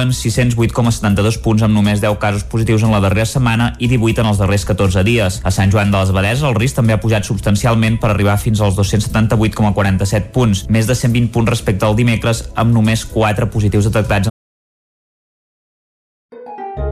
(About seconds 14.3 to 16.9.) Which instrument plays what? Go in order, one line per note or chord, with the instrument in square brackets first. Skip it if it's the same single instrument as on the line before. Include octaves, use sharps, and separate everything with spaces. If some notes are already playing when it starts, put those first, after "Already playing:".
[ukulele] B4
G#5
G4
[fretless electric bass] C#2 [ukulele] F4 G#4 D#5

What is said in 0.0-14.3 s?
en 608,72 punts amb només 10 casos positius en la darrera setmana i 18 en els darrers 14 dies. A Sant Joan de les Abadeses el risc també ha pujat substancialment per arribar fins als 278,47 punts, més de 120 punts respecte al dimecres, amb només 4 positius detectats